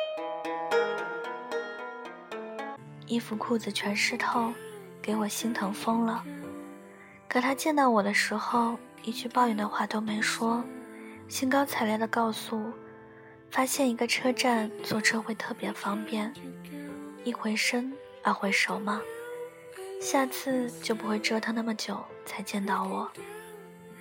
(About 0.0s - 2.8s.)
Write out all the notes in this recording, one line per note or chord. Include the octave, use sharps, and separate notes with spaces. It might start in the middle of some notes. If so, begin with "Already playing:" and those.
Already playing: D#5
E3
E3
G#3 A#4
F3
B3
G#3 A#4
B3
F3
A3
C#4